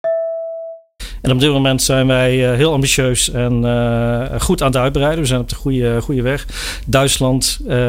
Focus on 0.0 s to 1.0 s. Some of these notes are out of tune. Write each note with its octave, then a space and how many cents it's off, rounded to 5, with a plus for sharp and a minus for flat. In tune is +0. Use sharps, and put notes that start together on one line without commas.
E5 -5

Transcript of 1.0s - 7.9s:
En op dit moment zijn wij heel ambitieus en goed aan het uitbreiden. We zijn op de goede, goede weg. Duitsland,